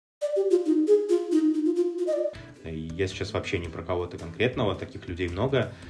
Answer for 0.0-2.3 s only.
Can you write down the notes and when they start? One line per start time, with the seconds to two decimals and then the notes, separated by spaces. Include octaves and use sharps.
0.22 D5
0.36 G4
0.51 F4
0.66 D#4
0.87 G#4
1.09 F4
1.32 D#4
1.54 D#4
1.65 F4
1.76 F4
1.98 F4
2.07 D#5
2.13 D5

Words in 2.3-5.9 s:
Я сейчас вообще не про кого-то конкретного, таких людей много,